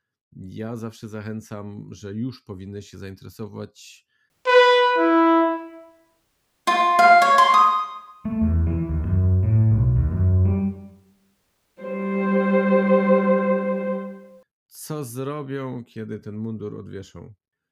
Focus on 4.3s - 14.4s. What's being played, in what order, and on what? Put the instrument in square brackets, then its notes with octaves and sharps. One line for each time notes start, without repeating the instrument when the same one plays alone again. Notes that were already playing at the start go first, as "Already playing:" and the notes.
[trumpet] B4
E4
[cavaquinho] F4
F5
C#5
C6
D#6
[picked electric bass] A3
E2
E3
D#2
F#2
A2
B1
D#2
F#2
G3
[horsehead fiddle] G3 C5